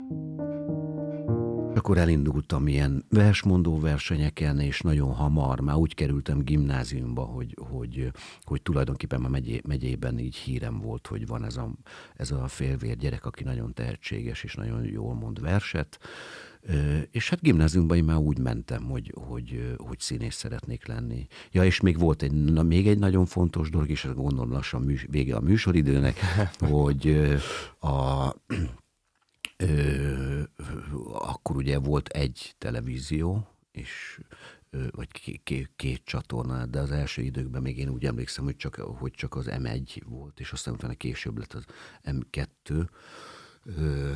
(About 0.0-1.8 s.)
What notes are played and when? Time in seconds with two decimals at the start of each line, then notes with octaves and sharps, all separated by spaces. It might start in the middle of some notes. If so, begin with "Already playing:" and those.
Already playing: C4
0.10 D#3
0.39 D4
0.68 D#3
0.98 D4
1.28 A#2
1.58 D#4